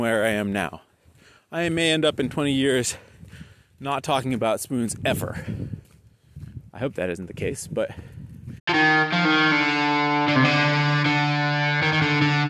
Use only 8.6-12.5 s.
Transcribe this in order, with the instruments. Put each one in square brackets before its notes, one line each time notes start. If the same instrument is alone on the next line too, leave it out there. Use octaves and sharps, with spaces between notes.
[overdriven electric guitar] F3
D#3
F3
D#3
D3
D3
C3
D3
D3
D#3
D#3
D3
D3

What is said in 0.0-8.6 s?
where I am now. I may end up in 20 years not talking about spoons ever. I hope that isn't the case, but